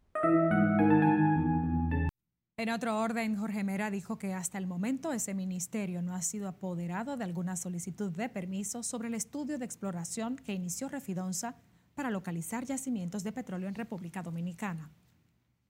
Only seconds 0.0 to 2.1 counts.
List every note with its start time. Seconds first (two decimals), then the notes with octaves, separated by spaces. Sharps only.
0.15 D#5
0.23 E3 E5
0.51 G#2 F#5
0.79 D#3 G#5
0.90 A5
1.02 D#3 G#5
1.36 E2
1.64 E2
1.91 C#3 A5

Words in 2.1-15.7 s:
En otro orden, Jorge Mera dijo que hasta el momento ese ministerio no ha sido apoderado de alguna solicitud de permiso sobre el estudio de exploración que inició Refidonza para localizar yacimientos de petróleo en República Dominicana.